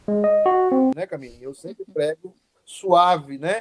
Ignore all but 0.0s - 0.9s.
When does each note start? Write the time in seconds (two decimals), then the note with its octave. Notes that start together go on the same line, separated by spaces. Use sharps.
0.08 G#3
0.24 D#5
0.46 F#4
0.72 C4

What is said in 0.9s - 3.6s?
né, Camilinha? Eu sempre prego suave, né?